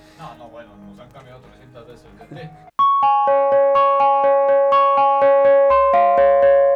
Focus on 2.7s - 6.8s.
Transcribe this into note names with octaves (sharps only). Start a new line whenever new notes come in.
C#6
G#5
C#5
C#5
C#6
G#5
C#5
C#5
C#6
G#5
C#5
C#5
C6
F5
C#5
C#5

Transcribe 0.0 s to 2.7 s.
No, no, bueno, nos han cambiado 300 veces el DT.